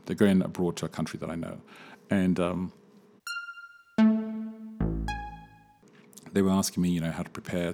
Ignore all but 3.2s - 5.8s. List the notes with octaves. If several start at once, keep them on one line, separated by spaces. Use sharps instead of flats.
F6
A3
A1
G#5